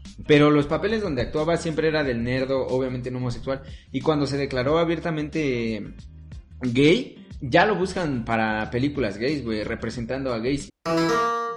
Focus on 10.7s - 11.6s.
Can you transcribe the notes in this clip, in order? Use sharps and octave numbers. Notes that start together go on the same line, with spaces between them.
E3
E4
A#3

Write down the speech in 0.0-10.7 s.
Pero los papeles donde actuaba siempre era del nerdo, obviamente no homosexual. Y cuando se declaró abiertamente gay, ya lo buscan para películas gays, güey, representando a gays.